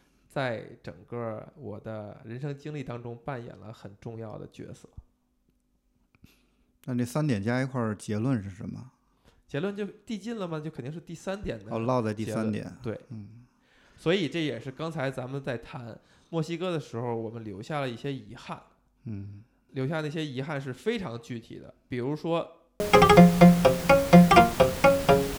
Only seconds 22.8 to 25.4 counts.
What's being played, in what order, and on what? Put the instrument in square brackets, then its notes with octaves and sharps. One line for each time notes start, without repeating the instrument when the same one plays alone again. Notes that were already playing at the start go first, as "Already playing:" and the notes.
Already playing: [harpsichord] G#3
C4 G#4
G4
G#4
F3
F3
C3
C#4
F3
G4
A#3 F4
C3
C#4
C#3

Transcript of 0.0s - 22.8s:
在整个我的人生经历当中扮演了很重要的角色。那这三点加一块儿，结论是什么？结论就递进了吗？就肯定是第三点的。哦，落在第三点。对，嗯，所以这也是刚才咱们在谈墨西哥的时候，我们留下了一些遗憾。嗯，留下那些遗憾是非常具体的，比如说